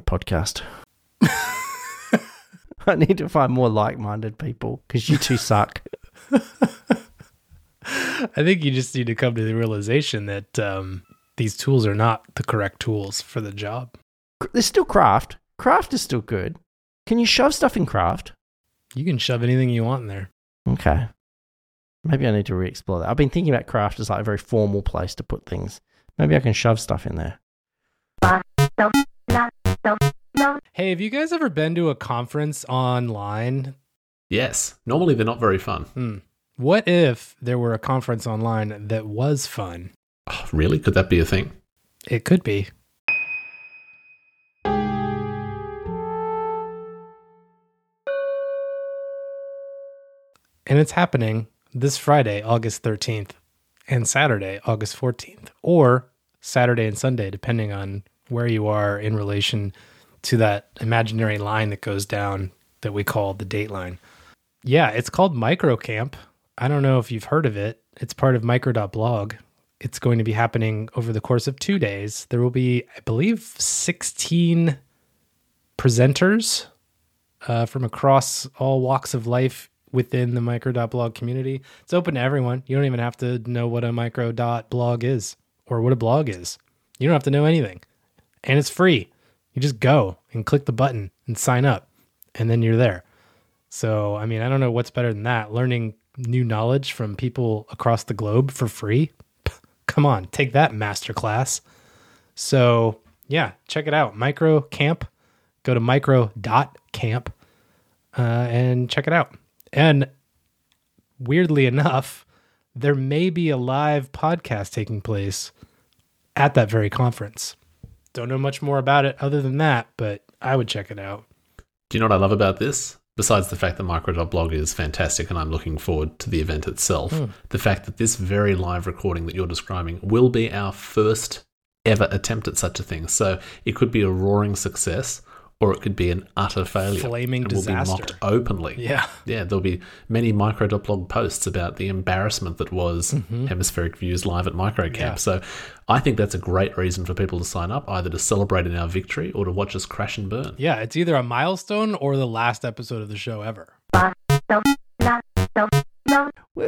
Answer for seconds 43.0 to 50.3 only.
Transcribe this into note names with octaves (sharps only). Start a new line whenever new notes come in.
D#7
C2 G#2 G4 G#4
F3 A4
C#5 F#6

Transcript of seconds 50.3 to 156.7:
And it's happening this Friday, August 13th, and Saturday, August 14th, or Saturday and Sunday, depending on where you are in relation to that imaginary line that goes down that we call the date line. Yeah, it's called Microcamp. I don't know if you've heard of it. It's part of micro.blog. It's going to be happening over the course of two days. There will be, I believe, 16 presenters uh, from across all walks of life within the micro.blog community. It's open to everyone. You don't even have to know what a micro.blog is or what a blog is. You don't have to know anything. And it's free. You just go and click the button and sign up, and then you're there. So, I mean, I don't know what's better than that. Learning new knowledge from people across the globe for free. Come on, take that masterclass. So, yeah, check it out. Micro Camp. Go to micro.camp uh, and check it out. And weirdly enough, there may be a live podcast taking place at that very conference. Don't know much more about it other than that, but I would check it out. Do you know what I love about this? Besides the fact that micro.blog is fantastic and I'm looking forward to the event itself, hmm. the fact that this very live recording that you're describing will be our first ever attempt at such a thing. So it could be a roaring success or it could be an utter failure. Flaming and will be disaster. mocked openly. Yeah. Yeah, there'll be many micro.blog posts about the embarrassment that was Hemispheric Views live at Microcamp. Mm-hmm. Yeah. So I think that's a great reason for people to sign up, either to celebrate in our victory or to watch us crash and burn. Yeah, it's either a milestone or the last episode of the show ever. We